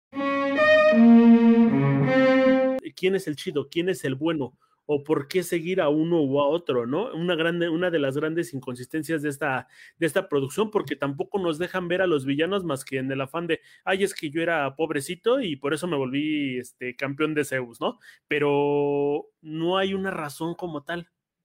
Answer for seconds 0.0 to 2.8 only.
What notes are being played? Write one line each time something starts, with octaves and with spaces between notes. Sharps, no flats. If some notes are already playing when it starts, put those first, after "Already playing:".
C#4
D#5
A#3
C#3
C4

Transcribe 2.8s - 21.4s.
¿quién es el chido? ¿Quién es el bueno? O por qué seguir a uno u a otro, ¿no? Una, grande, una de las grandes inconsistencias de esta, de esta producción, porque tampoco nos dejan ver a los villanos más que en el afán de, ay, es que yo era pobrecito y por eso me volví este, campeón de Zeus, ¿no? Pero no hay una razón como tal.